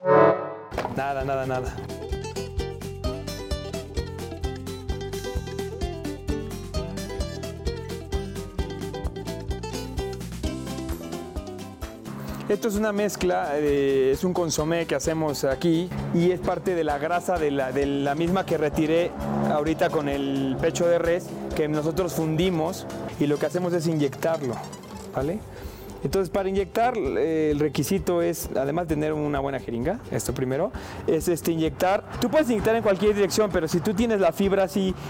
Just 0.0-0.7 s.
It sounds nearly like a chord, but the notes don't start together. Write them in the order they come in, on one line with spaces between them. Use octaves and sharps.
F#3 D3 G#2 E3